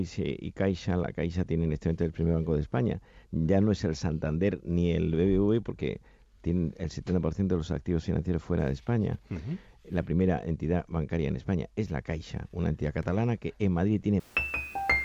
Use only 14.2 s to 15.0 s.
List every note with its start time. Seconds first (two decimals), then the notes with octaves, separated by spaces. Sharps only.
14.37 E7
14.54 D#7
14.75 G5
14.90 C7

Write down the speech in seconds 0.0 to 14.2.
y, se, y Caixa, la Caixa tiene en este momento el primer banco de España. Ya no es el Santander ni el BBV porque tienen el 70% de los activos financieros fuera de España. La primera entidad bancaria en España es la Caixa, una entidad catalana que en Madrid tiene